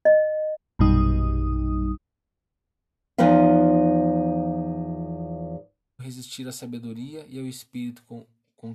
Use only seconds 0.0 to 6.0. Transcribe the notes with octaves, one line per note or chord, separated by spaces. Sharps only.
D#5
A#1 F#2 B2 G3 D#4 D#6
E2 F3 D#4 F4 B4 F5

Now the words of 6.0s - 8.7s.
resistir à sabedoria e ao espírito com, com